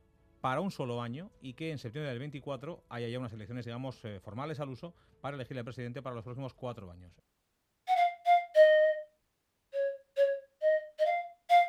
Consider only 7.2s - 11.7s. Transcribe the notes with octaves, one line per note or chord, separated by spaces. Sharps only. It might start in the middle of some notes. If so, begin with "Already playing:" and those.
F#5
F5
F5
D#5
C#5
C#5
D#5
D#5
F5
F5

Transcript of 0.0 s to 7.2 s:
para un solo año y que en septiembre del 24 haya ya unas elecciones, digamos, eh, formales al uso para elegir al presidente para los próximos cuatro años.